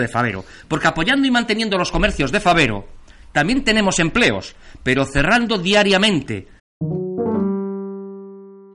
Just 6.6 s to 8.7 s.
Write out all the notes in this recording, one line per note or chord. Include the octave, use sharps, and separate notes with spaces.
D#3
F#3
A#3
A3
G3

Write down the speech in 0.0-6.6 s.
de Favero. Porque apoyando y manteniendo los comercios de Favero, también tenemos empleos, pero cerrando diariamente